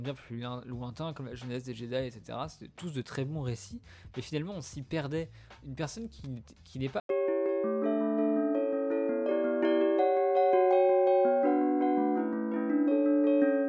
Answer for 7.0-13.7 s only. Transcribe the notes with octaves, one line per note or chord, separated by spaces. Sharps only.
G4 C#5
E4
G4 C#5
A3
D4 A4 E5
A3
D4 A4 E5
C#4
E4 A4 C#5
C#4
E4 A4 C#5
B3
E4 G4 D5
B3
E4 G4 D5
G4
C#5 F#5
G4
C#5 F#5
F#4
C#5 G5
F#4
C#5 G5
B3
D4 F#4 B4 F#5
B3
D4 F#4 B4 F#5
A3
C#4 E4 B4
A3
C#4 E4 B4
D4
A4 C#5
D4
A4 C#5
C#4